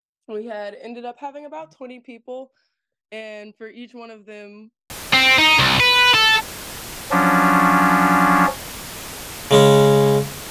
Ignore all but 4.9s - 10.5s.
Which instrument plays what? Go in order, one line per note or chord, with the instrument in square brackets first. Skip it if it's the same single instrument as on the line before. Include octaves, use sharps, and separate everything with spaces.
[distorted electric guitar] C4
D#4
C2
B4
A4
[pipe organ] F3 F#3 C#4 D4
[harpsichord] C#3 G#3 C#4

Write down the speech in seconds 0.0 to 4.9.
We had ended up having about 20 people, and for each one of them,